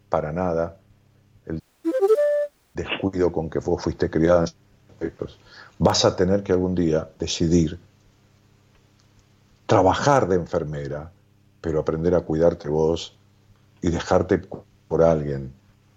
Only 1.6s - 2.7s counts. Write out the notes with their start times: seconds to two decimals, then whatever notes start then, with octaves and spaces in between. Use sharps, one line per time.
1.85 E4
1.93 C5
2.01 G4
2.08 A4
2.16 D5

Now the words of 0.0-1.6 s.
para nada el